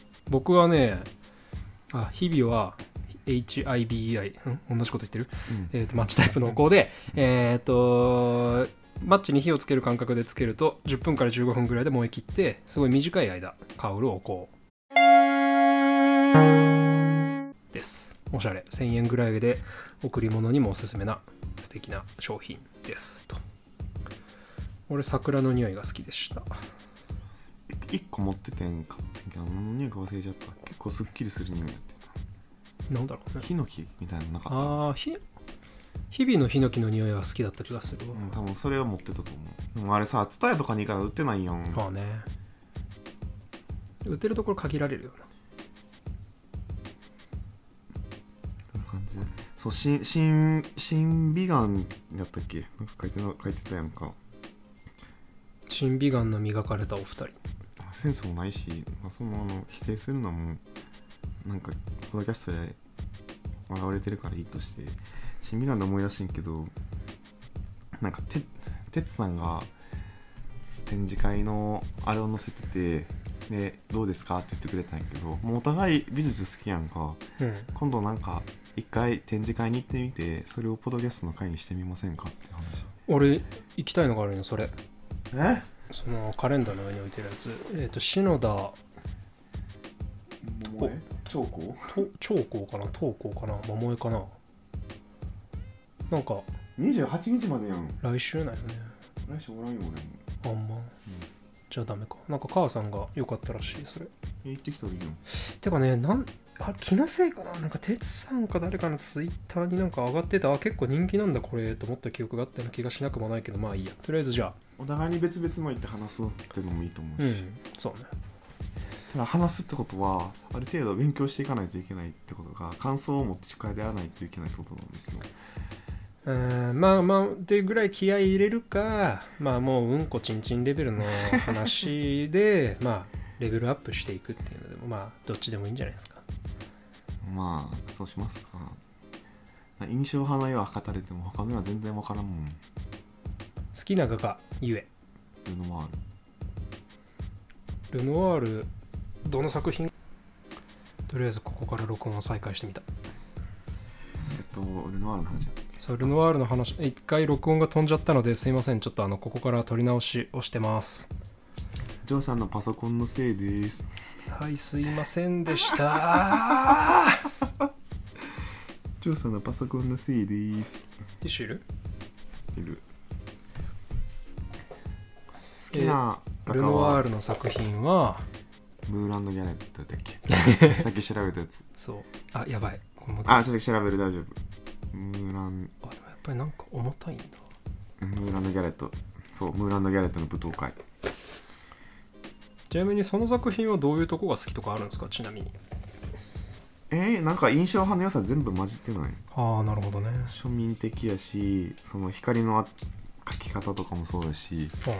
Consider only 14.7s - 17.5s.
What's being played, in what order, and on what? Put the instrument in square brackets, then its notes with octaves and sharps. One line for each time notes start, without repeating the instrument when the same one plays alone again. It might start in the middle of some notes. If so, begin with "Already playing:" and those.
[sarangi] C#4 [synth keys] F5
[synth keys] D#3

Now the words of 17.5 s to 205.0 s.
ですおしゃれ。1000円ぐらいで 贈り物にもおすすめな素敵な商品です。と。俺桜の匂いが好きでした。1個持っててんかってんけど何の匂いか忘れちゃった。結構すっきりする匂いやってなんだろうね。たヒノキみたいなのなかった？ああひ日々のヒノキの匂いは好きだった気がするわ、うん、多分それを持ってたと思う。でもあれさツタヤとかに行かない売ってないやん。ああね。売ってるところ限られるよなそう新新新美顔やったっけ？なんか書いてな書いてたやんか。新美顔の磨かれたお二人。センスもないし、まあ、そのあの否定するのもなんかポッドキャストで笑われてるからいいとして新美顔で思い出してんけどなんかて哲さんが展示会のあれを載せててでどうですか？って言ってくれたんやけどもうお互い美術好きやんか。うん。今度なんか一回展示会に行ってみてそれをポッドキャストの会にしてみませんかって話。俺行きたいのがあるよそれ。え？そのカレンダーの上に置いてるやつ。えっ、と篠田桃江？長江？と長江かな？東江かな？桃江かな？なんか 28日までやん。来週なんよね。来週おらんよ俺も。あんま、じゃあダメか。なんか母さんが良かったらしいそれ。え行ってきたらいいよてかねなんあ気のせいかな？なんか哲さんか誰かのツイッターになんか上がってたあ結構人気なんだこれと思った記憶があったような気がしなくもないけどまあいいや。とりあえずじゃお互いに別々の行って話すっていうのもいいと思うし、あうんそうね。ただ話すってことはある程度勉強していかないといけないってことが感想を持って近いでやらないといけないってことなんですよ。うんまあまあってぐらい気合い入れるかまあもううんこちんちんレベルの話で まあレベルアップしていくっていうのでもまあどっちでもいいんじゃないですか。まあそうしますか。印象派の絵は語れても他の絵は全然わからんもん。好きな画家ゆえ。ルノワール。ルノワールどの作品？とりあえずここから録音を再開してみた。えっとルノワールの話そうルノワールの話。一回録音が飛んじゃったのですいません。ちょっとあのここから撮り直しをしてますジョーさんのパソコンのせいです。はいすいませんでした。ジョーさんのパソコンのせいです。ティッシュいる？いる。好きなルノワーはルの作品は？ムーランド・ギャレットだっけ？さっき調べたやつ。そう。あやばい。あちょっと調べる大丈夫。ムーランあでもやっぱりなんか重たいんだ。ムーランド・ギャレット。そうムーランド・ギャレットの舞踏会ちなみにその作品はどういうとこが好きとかあるんですか？ちなみに。えー、なんか印象派の良さ全部混じってない。ああなるほどね。庶民的やしその光のあ描き方とかもそうだし